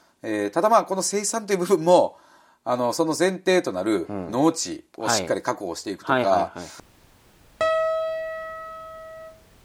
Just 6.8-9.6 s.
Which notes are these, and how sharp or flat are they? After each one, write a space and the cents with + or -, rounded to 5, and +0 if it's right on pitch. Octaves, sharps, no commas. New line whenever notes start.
E5 -45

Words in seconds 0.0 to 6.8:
えー、ただまあ、この生産という部分も、あの、その前提となる農地をしっかり確保していくとか、